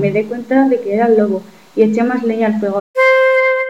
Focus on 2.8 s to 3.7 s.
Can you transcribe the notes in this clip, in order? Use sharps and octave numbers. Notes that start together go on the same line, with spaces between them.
C5